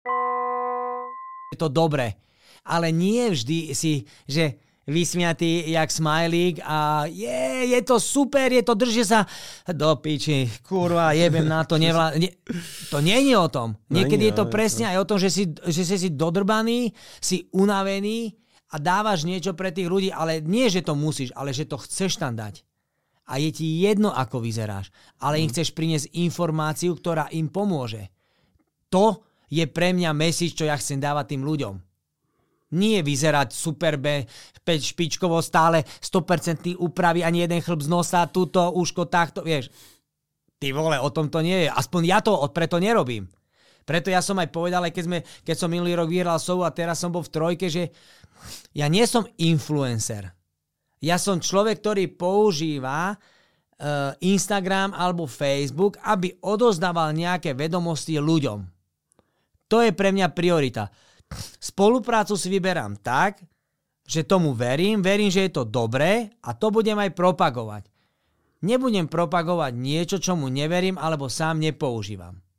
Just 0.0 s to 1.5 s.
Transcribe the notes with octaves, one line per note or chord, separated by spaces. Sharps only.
B3 C6 B6